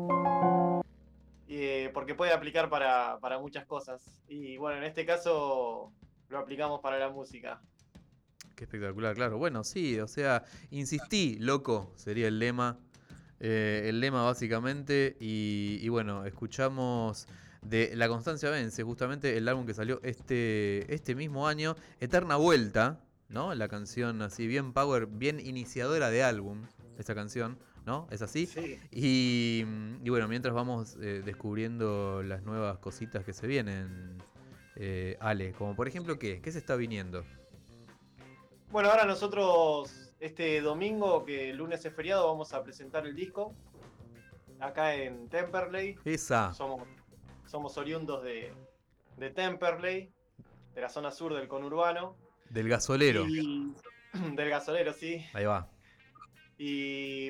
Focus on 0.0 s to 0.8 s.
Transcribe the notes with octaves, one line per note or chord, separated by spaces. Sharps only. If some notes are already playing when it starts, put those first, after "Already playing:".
Already playing: F3
C#4 C6
G#5
F3 F#5
F5